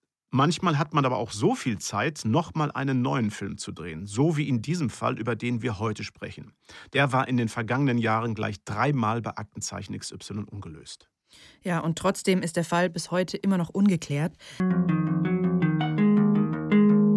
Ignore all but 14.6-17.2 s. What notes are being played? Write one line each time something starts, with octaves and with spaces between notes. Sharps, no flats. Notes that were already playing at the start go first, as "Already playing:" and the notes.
Already playing: F#3
F2
D#3
F2
F#3
F2
D#3
D#2 F#5
G#3
D#2
D#3
D#2
G#3
D#2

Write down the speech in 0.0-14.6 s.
Manchmal hat man aber auch so viel Zeit, nochmal einen neuen Film zu drehen, so wie in diesem Fall, über den wir heute sprechen. Der war in den vergangenen Jahren gleich dreimal bei Aktenzeichen XY ungelöst. Ja, und trotzdem ist der Fall bis heute immer noch ungeklärt.